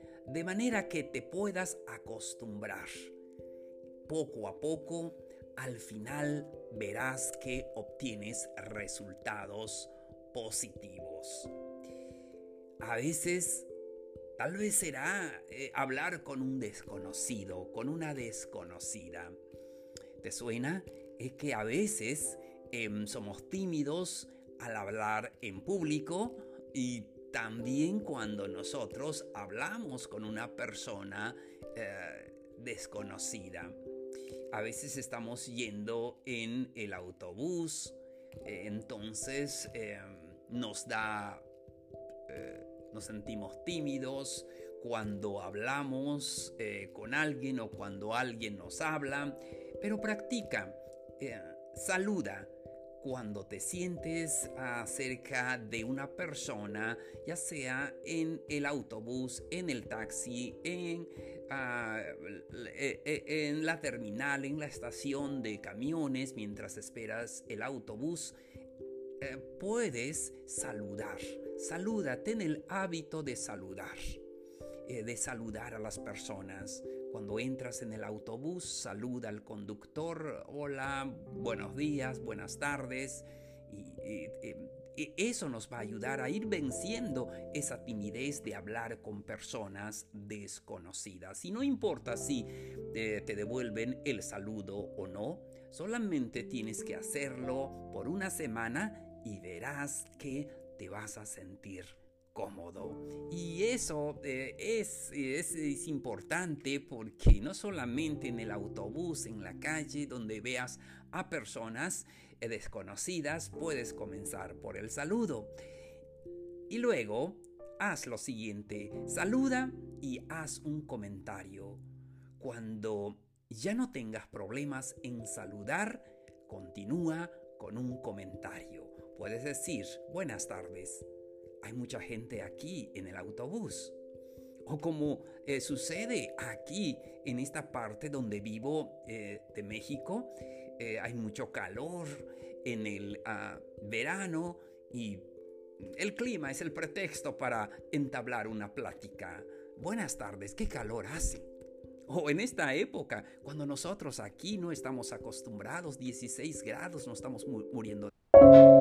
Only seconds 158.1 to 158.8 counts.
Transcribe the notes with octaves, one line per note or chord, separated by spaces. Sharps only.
C#5
C#3 C5 E5